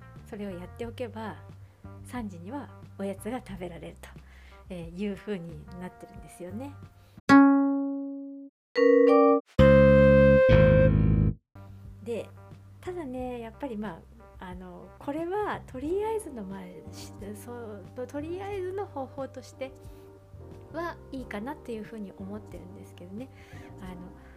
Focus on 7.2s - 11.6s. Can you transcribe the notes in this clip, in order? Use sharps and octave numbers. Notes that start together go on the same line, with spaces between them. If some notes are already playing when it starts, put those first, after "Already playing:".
C#4
C#4 A#4 B4
C#4 A#4 D5 G5 D6
C#2 C5
G#1 E2 A#2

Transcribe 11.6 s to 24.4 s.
でただねやっぱりまああのこれはとりあえずのまあそうとりあえずの方法としてはいいかなっていうふうに思ってるんですけどねあの